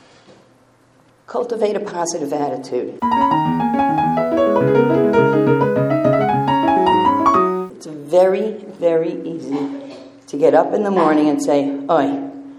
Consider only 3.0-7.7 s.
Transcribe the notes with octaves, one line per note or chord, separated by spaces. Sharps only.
A#3 B5
A#5
C#4 B5
D#3 A#5
E2
A#3 G#5
C#4
G#5
D#3
G#5
E2
B3 E5
E4
C#5
G#3
C#3 B4
G#4
B3 A#4
E4 G#4
G#3
C#3 A#4
D#4 G#4
C#3 A#4
G#3 B4
C#3 D#5
D#4 E5
C#3 D#5
E5
G#3 F#5
C#3 G#5
C#4 A#5
E4 G#5
F#3
G#2 A#5
C#4 B5
E4
C#6
F#3 D#6